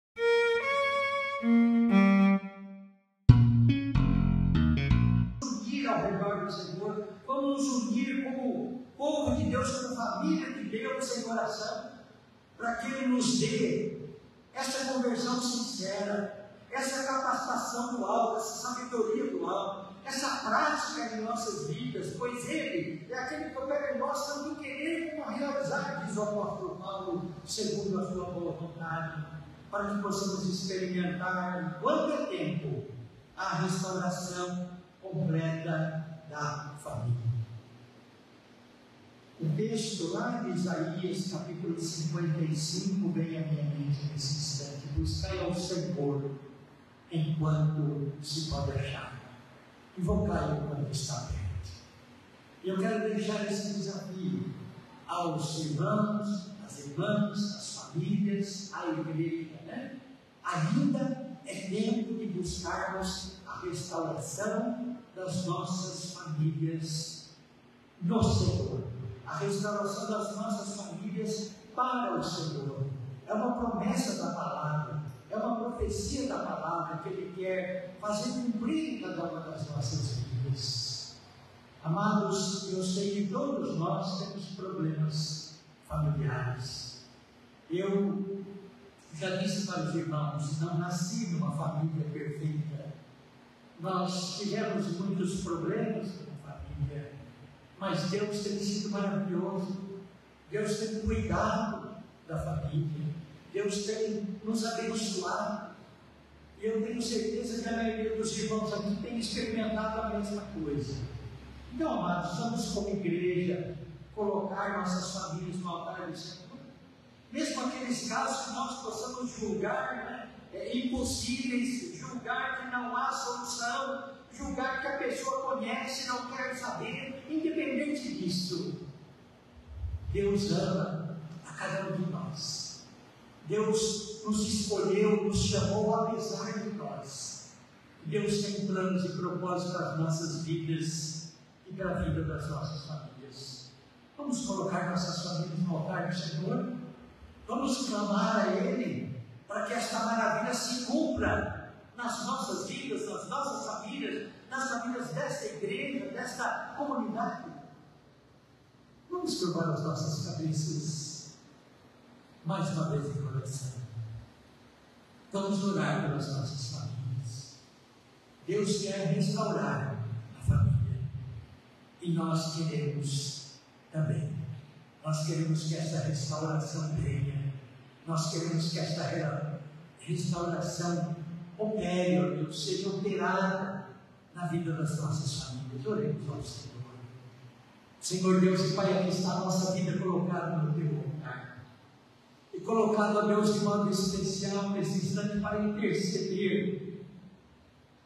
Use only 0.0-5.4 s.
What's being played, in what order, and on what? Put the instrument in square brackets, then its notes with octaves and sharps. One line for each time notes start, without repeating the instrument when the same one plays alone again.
[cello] A#4
C#5
A#3
G3
[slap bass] A#2
C#4
F1
D#2
C#3
A#1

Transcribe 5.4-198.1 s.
unir ao redor do Senhor, vamos nos unir como povo de Deus, como família de Deus em oração, para que Ele nos dê essa conversão sincera, essa capacitação do alto, essa sabedoria do alto, essa prática em nossas vidas, pois Ele é aquele que opera em nós tanto querer como realizar, diz o apóstolo Paulo, segundo a sua boa vontade, para que possamos experimentar, quanto é tempo, a restauração completa da família. O texto lá de Isaías, capítulo 55, vem à minha mente nesse instante. Buscai ao Senhor enquanto se pode achar. Invocai-o quando está perto. E eu quero deixar esse desafio aos irmãos, às irmãs, às famílias, à igreja, né? Ainda é tempo de buscarmos a restauração das nossas famílias no Senhor. A restauração das nossas famílias para o Senhor. É uma promessa da palavra, é uma profecia da palavra que Ele quer fazer cumprir em cada uma das nossas vidas. Amados, eu sei que todos nós temos problemas familiares. Eu já disse para os irmãos, não nasci numa família perfeita. Nós tivemos muitos problemas como família, mas Deus tem sido maravilhoso. Deus tem cuidado da família. Deus tem nos abençoado. E eu tenho certeza que a maioria dos irmãos aqui tem experimentado a mesma coisa. Então, amados, vamos como igreja colocar nossas famílias no altar do Senhor mesmo aqueles casos que nós possamos julgar né, é, impossíveis, julgar que não há solução, julgar que a pessoa conhece e não quer saber, independente disso, Deus ama a cada um de nós. Deus nos escolheu, nos chamou apesar de nós. Deus tem planos e propósitos para as nossas vidas e para a vida das nossas famílias. Vamos colocar nossas famílias no altar do Senhor? Vamos clamar a Ele para que esta maravilha se cumpra nas nossas vidas, nas nossas famílias, nas famílias desta igreja, desta comunidade. Vamos curvar as nossas cabeças mais uma vez em coração. Vamos orar pelas nossas famílias. Deus quer restaurar a família e nós queremos também. Nós queremos que esta restauração venha. Nós queremos que esta restauração opere, ó Deus, seja operada na vida das nossas famílias. Oremos ao Senhor. Senhor Deus e Pai, aqui está a nossa vida colocada no teu altar. E colocado, a Deus, de modo especial nesse instante para interceder